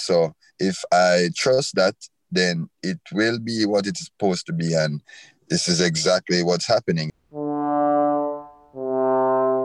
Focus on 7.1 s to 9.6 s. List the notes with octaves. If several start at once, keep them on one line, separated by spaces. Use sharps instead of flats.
D3
C3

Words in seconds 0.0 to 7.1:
So if I trust that, then it will be what it's supposed to be, and this is exactly what's happening.